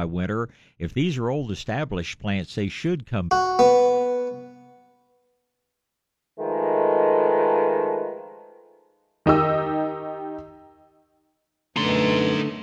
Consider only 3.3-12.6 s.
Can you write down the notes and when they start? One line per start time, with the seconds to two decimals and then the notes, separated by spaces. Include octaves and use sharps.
3.31 F#4
3.59 B3
6.40 D#3 F3 G#3 A3 A4 B4
9.26 D#3 D#4 G4 E6
11.76 F#2 B2 D3 A3 C#4 D#4 C6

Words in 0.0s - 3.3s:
winter. If these are old established plants, they should come